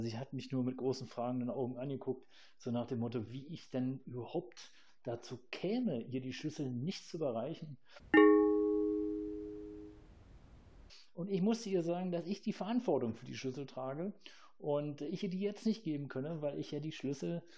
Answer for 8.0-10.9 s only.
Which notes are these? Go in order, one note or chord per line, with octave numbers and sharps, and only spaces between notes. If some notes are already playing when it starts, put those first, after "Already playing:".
D#4 G#4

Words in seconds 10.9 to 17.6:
Und ich musste ihr sagen, dass ich die Verantwortung für die Schlüssel trage und ich ihr die jetzt nicht geben könne, weil ich ja die Schlüssel